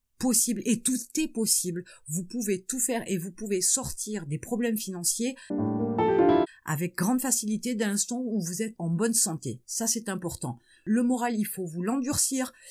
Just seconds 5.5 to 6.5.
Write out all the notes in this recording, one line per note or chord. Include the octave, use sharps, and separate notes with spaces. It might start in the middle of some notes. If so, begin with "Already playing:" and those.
Already playing: G3 A#3 D4
A2
A#3
F3 A4
G4
D4 F4
E4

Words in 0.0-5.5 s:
possible et tout est possible. Vous pouvez tout faire et vous pouvez sortir des problèmes financiers